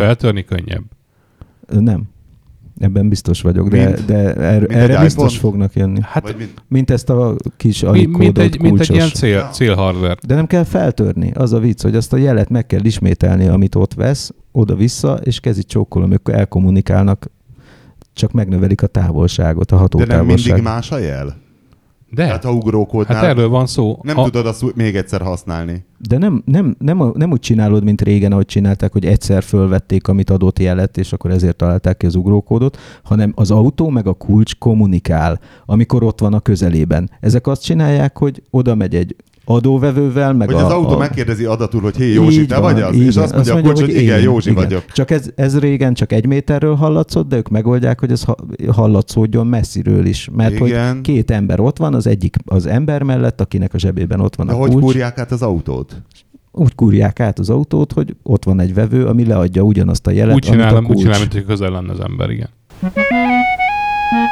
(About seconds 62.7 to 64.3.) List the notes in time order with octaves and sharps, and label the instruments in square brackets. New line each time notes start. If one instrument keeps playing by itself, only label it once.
[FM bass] F#3
[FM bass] G#3 [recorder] C#5
[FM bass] B3 [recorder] F5
[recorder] G#5
F#5
F#5
G#5
[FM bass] A#3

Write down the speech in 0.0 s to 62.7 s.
feltörni könnyebb. Nem. Ebben biztos vagyok, de, Mint? de er, Mint erre biztos iPhone? fognak jönni. Hát Vagy mint? Mint ezt a kis alig mint, egy, mint egy kulcsos. ilyen cél, célhardware. De nem kell feltörni. Az a vicc, hogy azt a jelet meg kell ismételni, amit ott vesz, oda-vissza, és kezi csókolom, ők elkommunikálnak, csak megnövelik a távolságot, a De nem mindig hatótávolságot. más a jel? De, Hát ha ugrókódnál, hát erről van szó. nem Ha- tudod azt még egyszer használni. De nem, nem, nem, a- nem úgy csinálod, mint régen, ahogy csinálták, hogy egyszer fölvették, amit adott jelet, és akkor ezért találták ki az ugrókódot, hanem az autó meg a kulcs kommunikál, amikor ott van a közelében. Ezek azt csinálják, hogy oda megy egy adóvevővel, meg Hogy a, az autó a... megkérdezi adatul, hogy hé Józsi, Így te van, vagy az? így És van. azt mondja a kulcs, hogy igen, Józsi igen. vagyok. Csak ez, ez régen csak egy méterről hallatszott, de ők megoldják, hogy ez ha- hallatszódjon messziről is. Mert hogy Igen. két ember ott van, az egyik az ember mellett, akinek a zsebében ott van De a hogy kulcs. kúrják át az autót? Úgy kúrják át az autót, hogy ott van egy vevő, ami leadja ugyanazt a jelet, Úgy amit a úgy kulcs. csinál, mint hogy közel lenne az ember, igen.